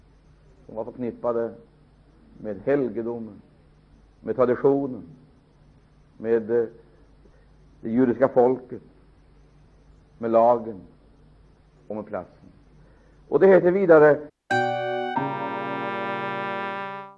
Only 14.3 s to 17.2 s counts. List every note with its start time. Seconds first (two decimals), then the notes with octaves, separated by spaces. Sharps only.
14.51 B2 D5 F#5 G5
15.16 A#2 C#3 G3 A#5